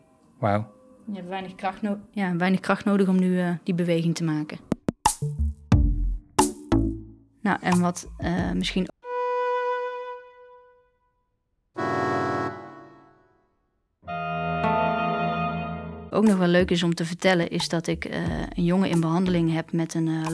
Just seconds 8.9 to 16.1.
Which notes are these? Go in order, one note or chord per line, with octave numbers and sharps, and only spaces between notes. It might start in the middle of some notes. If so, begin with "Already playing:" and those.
B4
G2 A#2 C#3 E4 F#4
E2 D#5 F5
A3